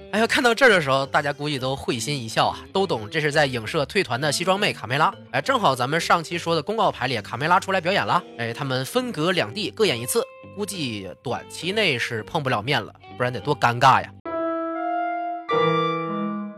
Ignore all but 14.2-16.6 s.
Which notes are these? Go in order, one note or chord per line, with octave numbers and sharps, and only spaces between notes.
E4
F5
E3 A#4 D6 B6
G#3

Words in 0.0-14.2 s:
哎呦，看到这儿的时候，大家估计都会心一笑啊，都懂这是在影射退团的西装妹卡梅拉。哎，正好咱们上期说的公告牌里，卡梅拉出来表演了。哎，他们分隔两地各演一次，估计短期内是碰不了面了，不然得多尴尬呀。